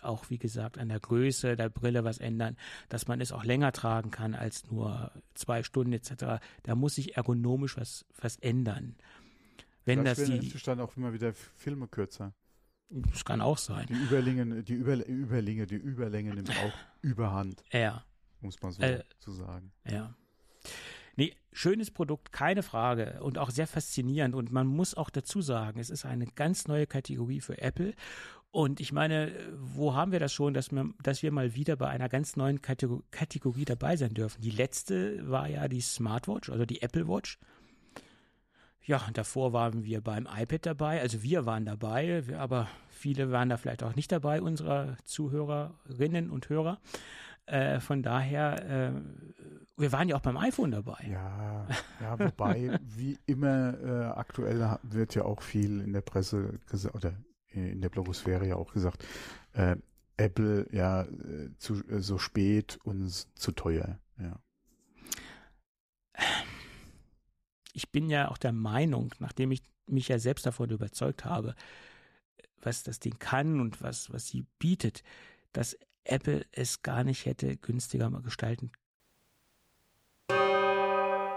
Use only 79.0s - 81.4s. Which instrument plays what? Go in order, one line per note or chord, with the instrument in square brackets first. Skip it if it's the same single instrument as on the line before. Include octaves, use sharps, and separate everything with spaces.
[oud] G3 [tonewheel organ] C#5 G5 D#6